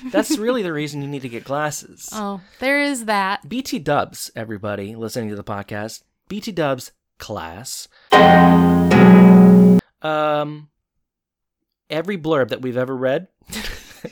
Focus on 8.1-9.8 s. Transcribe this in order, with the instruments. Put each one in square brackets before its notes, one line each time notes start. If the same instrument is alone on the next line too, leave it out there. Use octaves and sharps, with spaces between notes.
[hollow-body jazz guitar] F2 G#3 D#5 F#5 G5 C6
B2 F#3 G#3